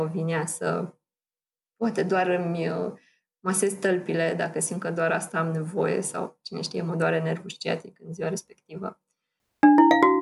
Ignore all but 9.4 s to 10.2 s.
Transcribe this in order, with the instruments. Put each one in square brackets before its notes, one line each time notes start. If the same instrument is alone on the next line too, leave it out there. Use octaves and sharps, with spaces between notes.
[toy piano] D4
E4
F5
F#4